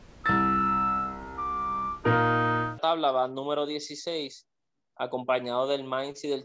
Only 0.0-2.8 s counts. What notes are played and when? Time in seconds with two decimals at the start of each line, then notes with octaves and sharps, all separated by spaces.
0.26 C2 E6 A6
1.38 D6
2.05 A#2 D#4 A#4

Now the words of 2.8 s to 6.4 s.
tabla, va número 16, acompañado del Mainz y del